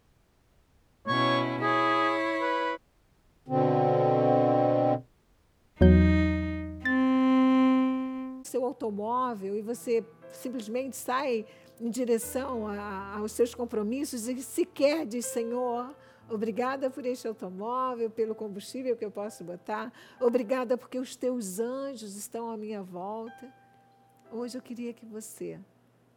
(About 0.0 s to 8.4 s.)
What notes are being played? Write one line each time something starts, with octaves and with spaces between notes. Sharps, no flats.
B2 C#4 E4 C#5
E4 G#4 C#5
B4
B2 D3 C4
E2 F#3 D#4 G6
C4 A6